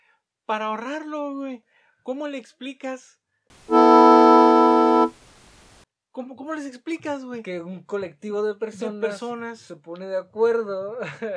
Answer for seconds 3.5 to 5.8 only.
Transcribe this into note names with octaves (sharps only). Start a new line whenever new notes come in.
B3 E4 A4